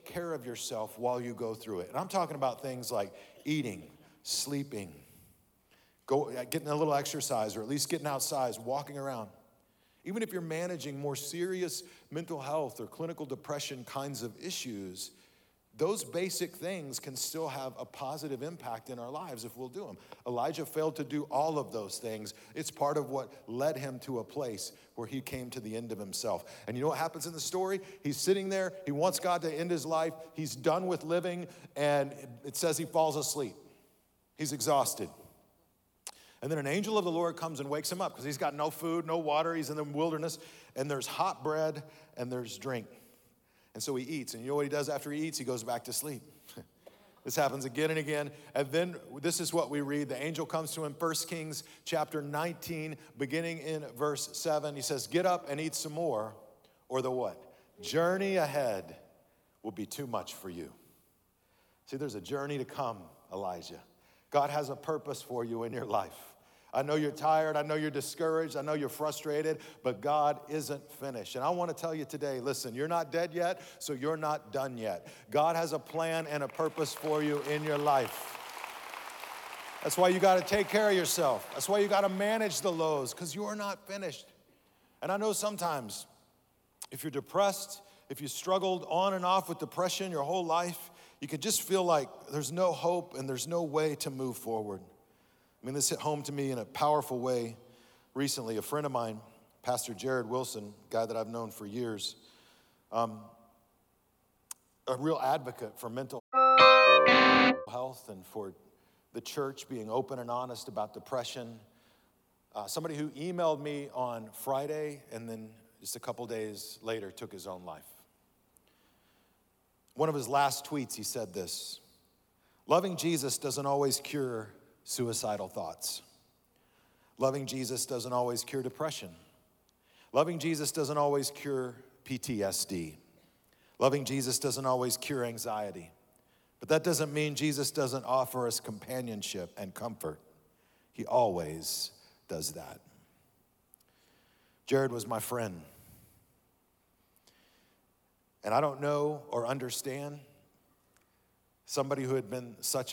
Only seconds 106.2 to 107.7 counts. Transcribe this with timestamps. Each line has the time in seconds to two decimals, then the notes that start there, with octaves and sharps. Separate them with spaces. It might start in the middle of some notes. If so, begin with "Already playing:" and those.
106.33 C4 E6
106.59 C5 D#5 C6 D6
106.85 D#2 D5
107.08 B3 C4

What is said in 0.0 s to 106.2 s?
care of yourself while you go through it. And I'm talking about things like eating, sleeping, go, uh, getting a little exercise, or at least getting outside, walking around. Even if you're managing more serious mental health or clinical depression kinds of issues, those basic things can still have a positive impact in our lives if we'll do them. Elijah failed to do all of those things. It's part of what led him to a place where he came to the end of himself. And you know what happens in the story? He's sitting there, he wants God to end his life, he's done with living, and it says he falls asleep. He's exhausted. And then an angel of the Lord comes and wakes him up because he's got no food, no water, he's in the wilderness, and there's hot bread and there's drink. And so he eats. And you know what he does after he eats? He goes back to sleep. this happens again and again. And then this is what we read. The angel comes to him, 1 Kings chapter 19, beginning in verse 7. He says, Get up and eat some more, or the what? Journey ahead will be too much for you. See, there's a journey to come, Elijah. God has a purpose for you in your life. I know you're tired. I know you're discouraged. I know you're frustrated, but God isn't finished. And I want to tell you today listen, you're not dead yet, so you're not done yet. God has a plan and a purpose for you in your life. That's why you got to take care of yourself. That's why you got to manage the lows, because you're not finished. And I know sometimes if you're depressed, if you struggled on and off with depression your whole life, you can just feel like there's no hope and there's no way to move forward. I mean, this hit home to me in a powerful way recently. A friend of mine, Pastor Jarrid Wilson, guy that I've known for years, um, a real advocate for mental